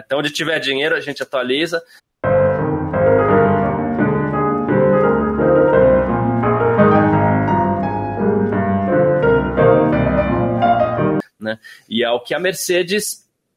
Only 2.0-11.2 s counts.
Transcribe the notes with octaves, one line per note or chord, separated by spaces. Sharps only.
G1 C5
F2 D#3
G#1 C5
A#4
G#4
G2 D3 A#4
D#2
D3 G#3 D4
D#2 G#4
D3 G3 C4
G#4
D2 A#4
G#4
D3 F3 C4 D#4 A#4
A#4
A#4
C2 C5
A#2 F3
A#1 G#4
A#4
G#2 D#3 G#3 D#4 D#5
G5
G#5
G#1 A#5
G2 F3 A#5
G#1 G#5
G#2 G3 A#3
G2
D3 F3 C4
C2 A#4
C3 D#3 A#3 D#4 C5
C2 D5
D#5
D5
A#2 F3
G5
A#1 F5
D#5
D#3 G3 D5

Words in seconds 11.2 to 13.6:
né? E é o que a Mercedes